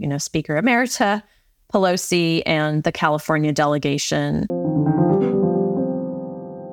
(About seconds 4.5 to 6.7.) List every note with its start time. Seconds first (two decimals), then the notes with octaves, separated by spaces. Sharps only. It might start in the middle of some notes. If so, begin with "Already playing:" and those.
Already playing: F3 C4
4.64 D#3
4.76 D3
4.86 D#3
4.97 F3
5.09 G3
5.21 B3
5.32 G3
5.42 F3
5.54 G3
5.76 C4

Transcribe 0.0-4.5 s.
you know, Speaker Emerita Pelosi and the California delegation.